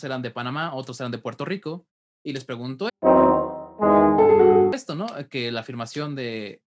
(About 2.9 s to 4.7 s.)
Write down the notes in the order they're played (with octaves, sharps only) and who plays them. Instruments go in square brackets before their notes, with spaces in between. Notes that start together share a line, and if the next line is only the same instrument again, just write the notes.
[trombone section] E2 D#3 F#3 C4 D#4
E2 D#3 G#3
[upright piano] A4
G#4
F#4
G#4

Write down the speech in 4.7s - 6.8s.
esto, ¿no? Que la afirmación de